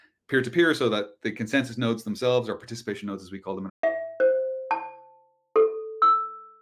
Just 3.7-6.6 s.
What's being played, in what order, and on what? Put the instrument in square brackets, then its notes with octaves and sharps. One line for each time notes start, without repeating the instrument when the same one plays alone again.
[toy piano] E5
C5
A5
A4
E6